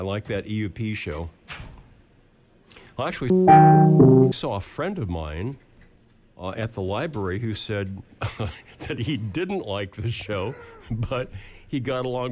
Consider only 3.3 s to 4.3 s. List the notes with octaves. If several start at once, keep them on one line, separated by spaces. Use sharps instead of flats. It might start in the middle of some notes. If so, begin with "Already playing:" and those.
Already playing: F#3
D#3 G5
F#3
C3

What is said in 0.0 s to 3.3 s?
like that EUP show. I actually